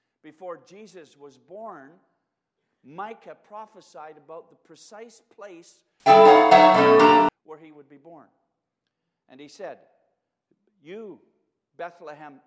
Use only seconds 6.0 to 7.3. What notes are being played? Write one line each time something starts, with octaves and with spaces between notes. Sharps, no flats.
G3 E4 G#4 A4 E5 G5
D#4 C#5 F5 F#5
F#3 D#4 C5 C#5 E5 F#5
B2 A3 C#4
F#2 A#3 D4 G4 A5 A#5